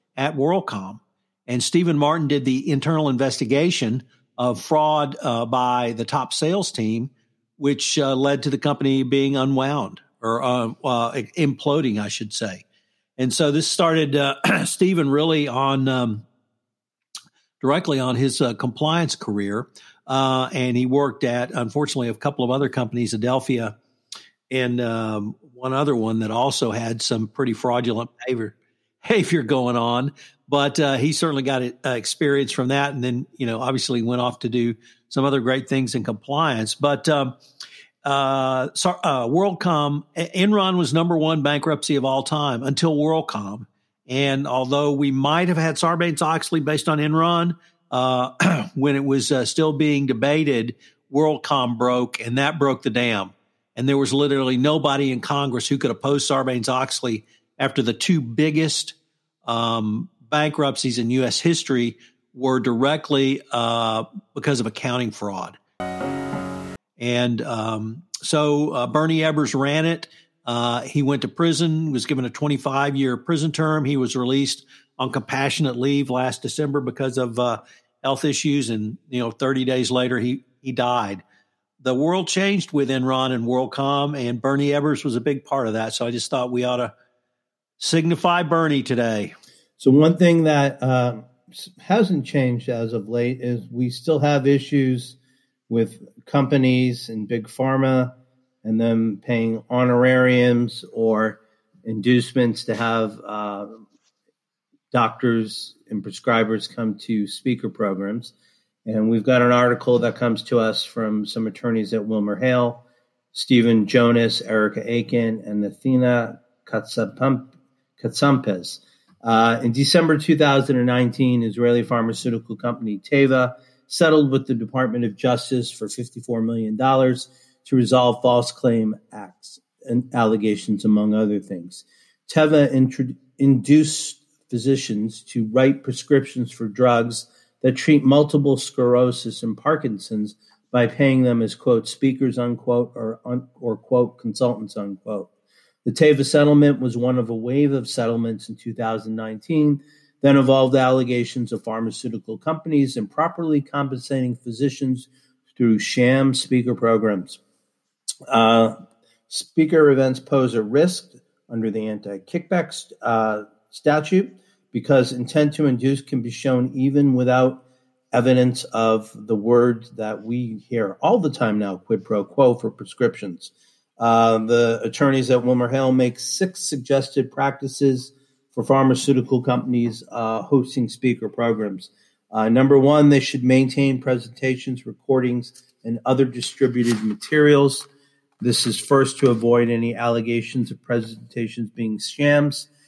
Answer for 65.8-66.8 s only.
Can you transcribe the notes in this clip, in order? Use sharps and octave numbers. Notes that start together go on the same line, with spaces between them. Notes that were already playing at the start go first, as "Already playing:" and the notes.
Already playing: F#2 D#5 F#5
C#3 F#3 C#4
F#2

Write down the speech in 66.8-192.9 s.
And um, so uh, Bernie Ebbers ran it. Uh, he went to prison, was given a 25 year prison term. He was released on compassionate leave last December because of uh, health issues, and you know, 30 days later he he died. The world changed with Enron and WorldCom, and Bernie Ebbers was a big part of that. So I just thought we ought to signify Bernie today. So one thing that uh, hasn't changed as of late is we still have issues with companies and big pharma and them paying honorariums or inducements to have uh, doctors and prescribers come to speaker programs. And we've got an article that comes to us from some attorneys at Wilmer Hale, Stephen Jonas, Erica Aiken, and Athena Katsampes. Uh, in December 2019, Israeli pharmaceutical company Teva settled with the Department of Justice for $54 million to resolve false claim acts and allegations, among other things. Teva induced physicians to write prescriptions for drugs that treat multiple sclerosis and Parkinson's by paying them as quote speakers unquote or un, or quote consultants unquote. The Teva settlement was one of a wave of settlements in 2019 that involved allegations of pharmaceutical companies improperly compensating physicians through sham speaker programs. Uh, speaker events pose a risk under the anti kickback uh, statute because intent to induce can be shown even without evidence of the word that we hear all the time now quid pro quo for prescriptions. Uh, the attorneys at WilmerHale make six suggested practices for pharmaceutical companies uh, hosting speaker programs. Uh, number one, they should maintain presentations, recordings, and other distributed materials. This is first to avoid any allegations of presentations being shams,